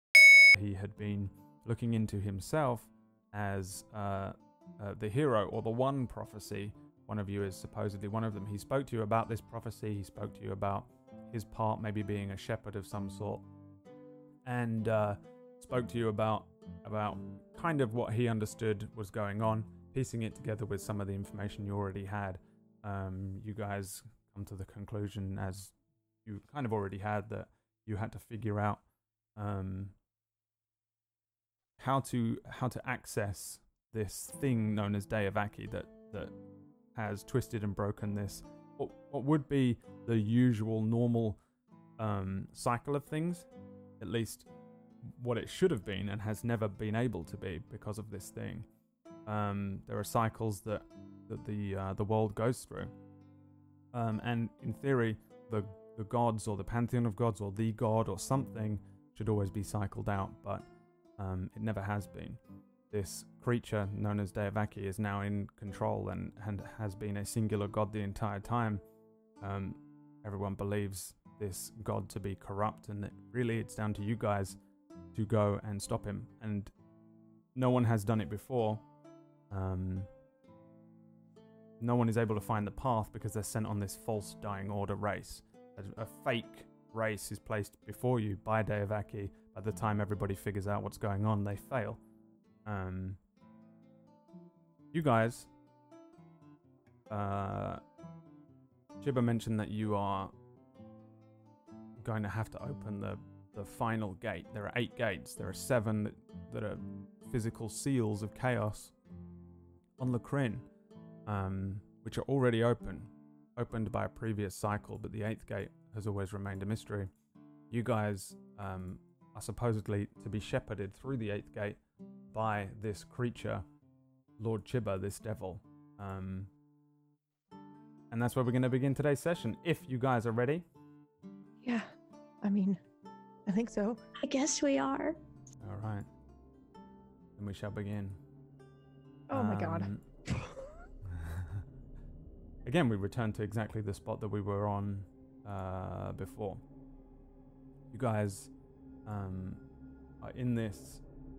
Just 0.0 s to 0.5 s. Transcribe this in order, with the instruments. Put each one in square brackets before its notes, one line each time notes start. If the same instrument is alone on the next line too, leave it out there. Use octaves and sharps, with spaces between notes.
[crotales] C#7